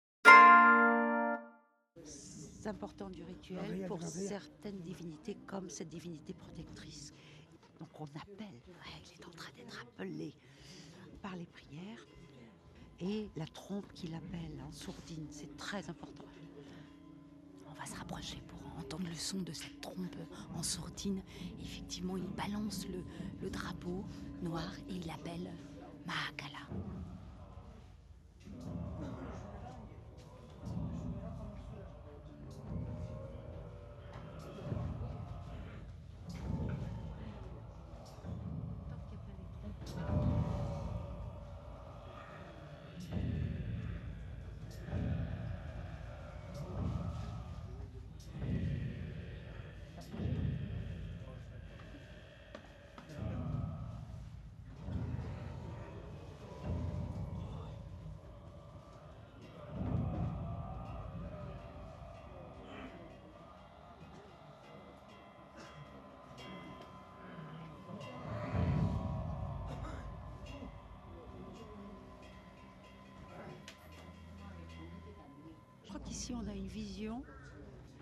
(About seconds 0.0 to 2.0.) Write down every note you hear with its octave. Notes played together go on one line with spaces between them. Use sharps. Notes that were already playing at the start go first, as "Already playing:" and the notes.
A#3 D4 A#4 C6